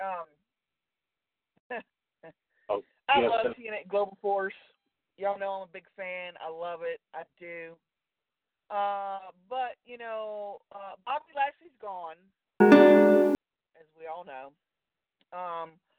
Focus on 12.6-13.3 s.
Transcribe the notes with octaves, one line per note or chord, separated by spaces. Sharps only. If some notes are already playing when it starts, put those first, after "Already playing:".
Already playing: G#3 F#4 A#4
D4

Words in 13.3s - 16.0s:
as we all know. Um,